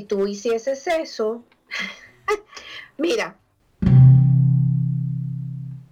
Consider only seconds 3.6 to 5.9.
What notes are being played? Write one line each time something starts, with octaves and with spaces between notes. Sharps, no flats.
C3 E3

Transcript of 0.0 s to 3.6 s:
tú hicieses eso, mira,